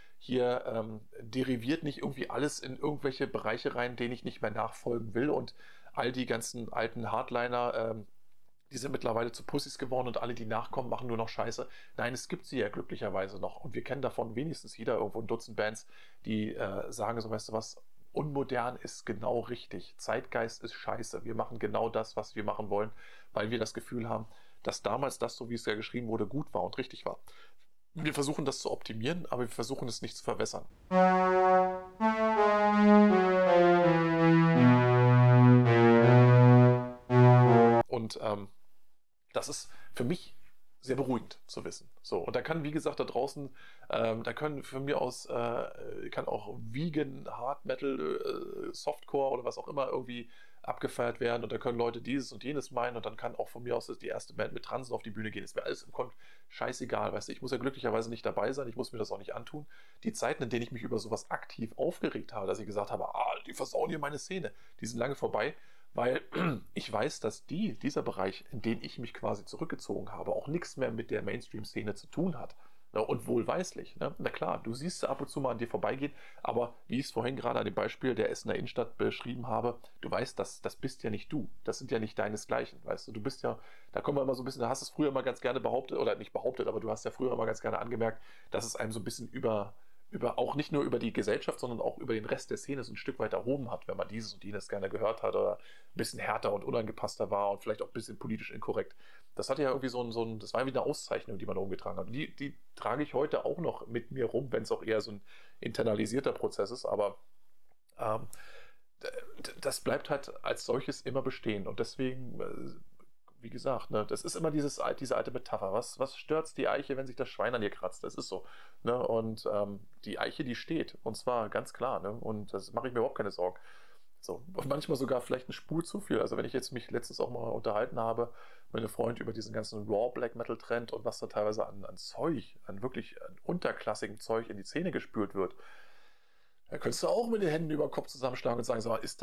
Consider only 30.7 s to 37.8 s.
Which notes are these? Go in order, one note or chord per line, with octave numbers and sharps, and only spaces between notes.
F#3
A3
G#3
G#3
F#3
F3
E3
E3
B2
A#2
B2
B2
A#2